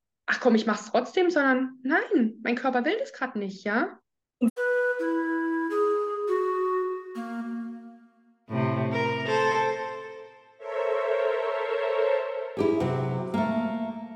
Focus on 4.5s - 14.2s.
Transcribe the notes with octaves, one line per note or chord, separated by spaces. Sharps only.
B4
E4
G#4
F#4
A#3
A2 C3
A#4
A4 C5
A4 A#4 C5 C#5 E5
E4 G4 G#4
C3 F#3
A3 A#3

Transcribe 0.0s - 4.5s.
ach komm, ich mach's trotzdem, sondern nein, mein Körper will das gerade nicht, ja. Und